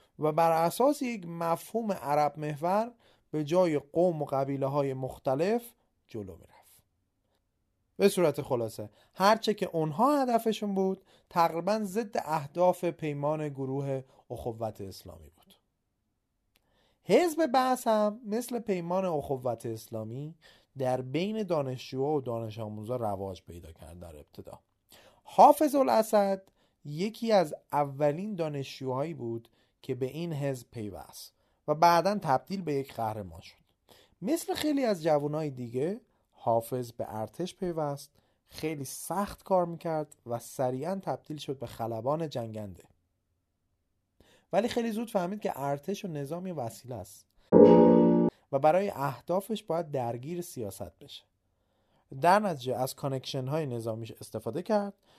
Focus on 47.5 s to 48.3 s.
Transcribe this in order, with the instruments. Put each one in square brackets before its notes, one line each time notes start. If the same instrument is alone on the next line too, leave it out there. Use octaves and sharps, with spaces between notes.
[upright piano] F3 A#3 D4 G#4 B4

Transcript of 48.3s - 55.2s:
و برای اهدافش باید درگیر سیاست بشه. در نتیجه از connection های نظامیش استفاده کرد